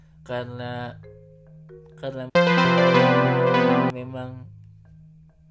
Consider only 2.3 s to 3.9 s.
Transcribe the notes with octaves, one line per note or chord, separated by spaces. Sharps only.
F3 C5
F3 B4
C4 C5
C3
C3 D5
C5
C3 B3 B4
C3
C3
C3
C5
C3 B3 B4
C3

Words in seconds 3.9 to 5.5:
memang